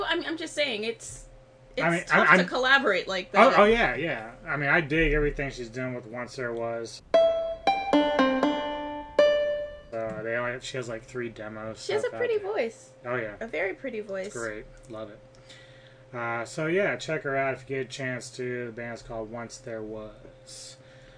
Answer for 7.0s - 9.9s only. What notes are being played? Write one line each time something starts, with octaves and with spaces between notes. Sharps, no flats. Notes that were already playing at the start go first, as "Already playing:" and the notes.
E5
G5
D4
C4
D4
D5